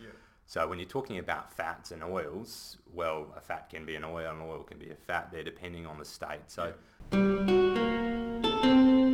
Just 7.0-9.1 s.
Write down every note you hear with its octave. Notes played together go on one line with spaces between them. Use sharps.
G3
F#4
A#3
A4
C4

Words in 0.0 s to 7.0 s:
Yeah. So when you're talking about fats and oils, well, a fat can be an oil, an oil can be a fat. They're depending on the state. So Yeah.